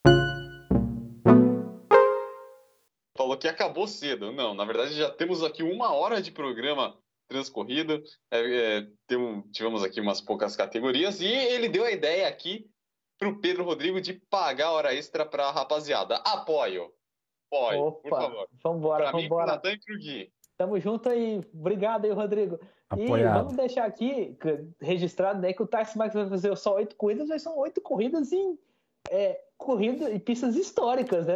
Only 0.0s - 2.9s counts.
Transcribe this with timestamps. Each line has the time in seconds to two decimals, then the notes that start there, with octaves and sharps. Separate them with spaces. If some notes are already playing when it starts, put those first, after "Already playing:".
0.05 A1 C#3 F4 F#6
0.70 C2 A#2
1.25 A#2 F#3 A3 B3
1.91 G#4 A#4 C5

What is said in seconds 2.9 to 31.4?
falou que acabou cedo. Não, na verdade já temos aqui uma hora de programa transcorrido, é, é, tivemos aqui umas poucas categorias, e ele deu a ideia aqui para o Pedro Rodrigo de pagar hora extra para a rapaziada. Apoio. Apoio, Opa, por favor. Vambora, pra vambora. Mim, Natan e Tamo junto aí. Obrigado aí, Rodrigo. Apoiado. E vamos deixar aqui registrado né, que o Tarso Max vai fazer só oito corridas, mas são oito corridas em é, corrida e pistas históricas, né?